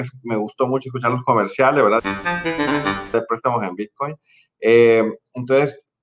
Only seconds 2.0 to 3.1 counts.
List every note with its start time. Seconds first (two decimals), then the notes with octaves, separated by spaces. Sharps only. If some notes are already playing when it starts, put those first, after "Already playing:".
2.05 G2
2.25 F3
2.45 E3
2.58 D3
2.67 C3
2.71 D3
2.85 G2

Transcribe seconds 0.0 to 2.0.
me, gustó mucho escuchar los comerciales, ¿verdad?